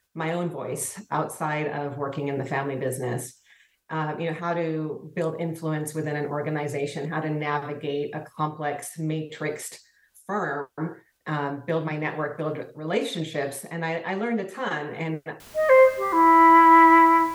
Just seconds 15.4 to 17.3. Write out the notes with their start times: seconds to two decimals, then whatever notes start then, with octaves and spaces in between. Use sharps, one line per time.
15.55 D#5
15.69 C5
15.97 G4
16.12 E4